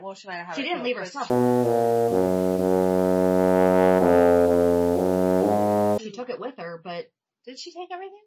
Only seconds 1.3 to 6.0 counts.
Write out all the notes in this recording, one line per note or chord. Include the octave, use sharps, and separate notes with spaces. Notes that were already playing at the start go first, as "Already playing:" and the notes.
Already playing: B2
A#2
F#2
F#2
F2
F2
F#2
G#2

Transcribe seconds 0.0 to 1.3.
Well, she might have had she didn't leave her but stuff.